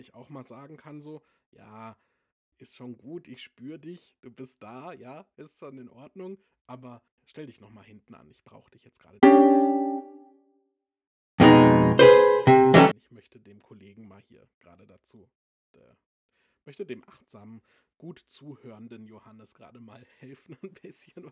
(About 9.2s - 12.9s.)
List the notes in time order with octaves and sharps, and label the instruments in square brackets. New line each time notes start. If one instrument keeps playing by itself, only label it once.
[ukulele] C#4 D4 G4
[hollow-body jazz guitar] F2 B2 G#3 D#4
G#4 B4 C5
C3
E3 F#3 G3 C#4 A4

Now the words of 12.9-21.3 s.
nicht, möchte dem Kollegen mal hier gerade dazu äh, möchte dem achtsamen, gut zuhörenden Johannes gerade mal helfen, ein bisschen